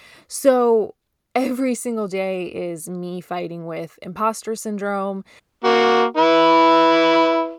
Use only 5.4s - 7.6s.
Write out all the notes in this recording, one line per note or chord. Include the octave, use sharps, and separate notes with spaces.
A#3 F#4
E4 B4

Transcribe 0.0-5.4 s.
So, every single day is me fighting with imposter syndrome,